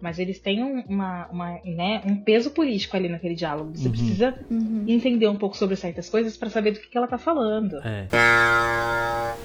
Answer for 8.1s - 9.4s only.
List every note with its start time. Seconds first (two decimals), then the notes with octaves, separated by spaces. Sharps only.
8.13 A#2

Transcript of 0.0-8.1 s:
Mas eles têm um, uma, uma, né, um peso político ali naquele diálogo. Você Uhum. precisa Uhum. entender um pouco sobre certas coisas pra saber do que, que ela tá falando. É.